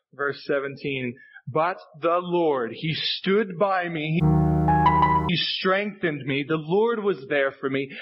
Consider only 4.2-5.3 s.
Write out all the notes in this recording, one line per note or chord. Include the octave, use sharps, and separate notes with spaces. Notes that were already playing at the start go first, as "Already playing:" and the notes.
Already playing: D#2 D#3 F#3
G#5
B5
B5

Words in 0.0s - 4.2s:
Verse 17. But the Lord, He stood by me.